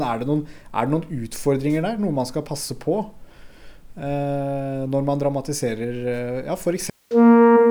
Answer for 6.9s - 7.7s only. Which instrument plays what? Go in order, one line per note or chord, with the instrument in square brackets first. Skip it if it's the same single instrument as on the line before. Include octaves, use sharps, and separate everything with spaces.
[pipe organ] A#3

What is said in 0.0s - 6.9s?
Men er det, noen, er det noen utfordringer der? Noe man skal passe på? Eh, når man dramatiserer eh, ja, f.eks.